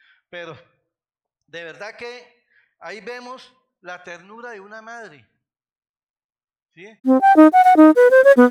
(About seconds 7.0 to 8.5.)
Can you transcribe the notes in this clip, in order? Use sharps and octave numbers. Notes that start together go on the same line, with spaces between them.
C4
G5
D#4
F#5
F#5
D#4
B4
C5
C#5
B3